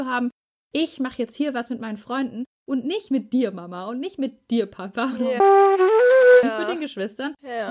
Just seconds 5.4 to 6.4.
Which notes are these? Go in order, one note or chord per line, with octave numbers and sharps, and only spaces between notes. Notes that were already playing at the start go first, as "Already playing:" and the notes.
Already playing: G4
F#4
A4
B4
C5
B4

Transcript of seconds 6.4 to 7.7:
nicht mit den Geschwistern, ja.